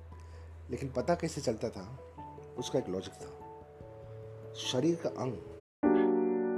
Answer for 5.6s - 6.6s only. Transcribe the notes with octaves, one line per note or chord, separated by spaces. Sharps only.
F#3 A#3 D4 G4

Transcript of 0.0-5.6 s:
लेकिन पता कैसे चलता था, उसका एक लॉजिक था। शरीर का अंग